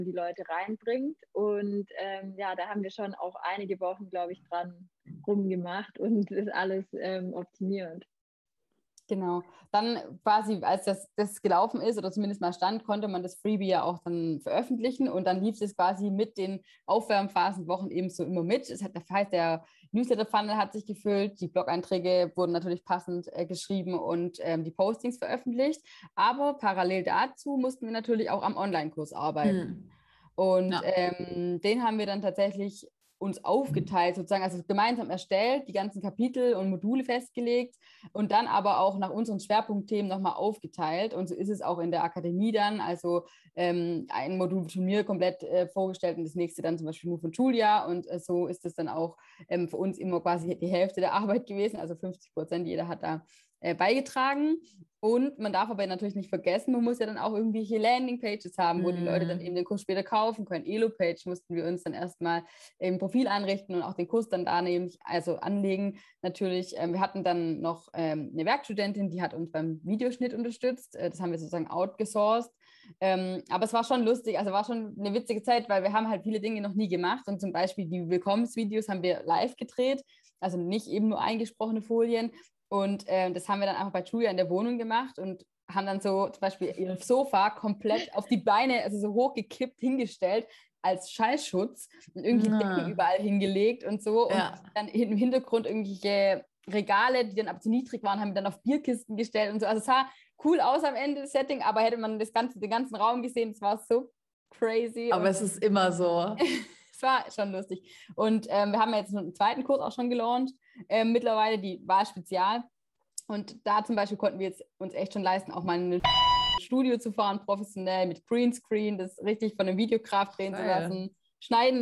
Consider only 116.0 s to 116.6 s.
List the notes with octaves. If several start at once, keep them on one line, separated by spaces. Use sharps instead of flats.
B5